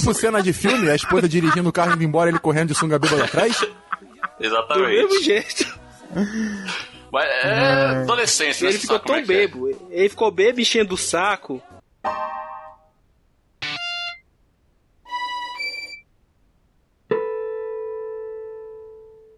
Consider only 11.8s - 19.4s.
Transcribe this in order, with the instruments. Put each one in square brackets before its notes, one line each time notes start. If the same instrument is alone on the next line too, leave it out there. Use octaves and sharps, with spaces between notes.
[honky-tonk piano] D#5 G5 A5 A#5 C6 C#6
[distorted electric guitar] D3
F5
[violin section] B5
D7
[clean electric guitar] A4 B4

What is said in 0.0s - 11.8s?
Tipo cena de filme, a esposa dirigindo o carro indo embora, ele correndo de sunga bêbado atrás. Do Exatamente. mesmo jeito. Mas é adolescência, né? Ele ficou tão é que é. bebo. Ele ficou bebo enchendo o saco.